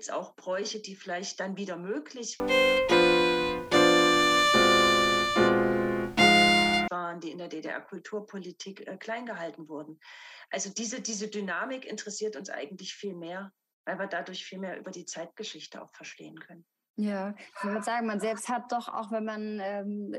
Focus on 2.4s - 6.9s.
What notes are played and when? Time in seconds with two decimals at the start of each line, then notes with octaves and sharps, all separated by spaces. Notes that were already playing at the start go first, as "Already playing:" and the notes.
Already playing: G3 B3 D4
2.49 C5
2.89 F3 B3 D4 F4 B4 C5
3.72 F3 B3 D4 F4 C5 D5
4.54 B2 G#3 C4 F4
5.36 B2 G#3 C4 F4
6.17 G#2 F3 G#3 F5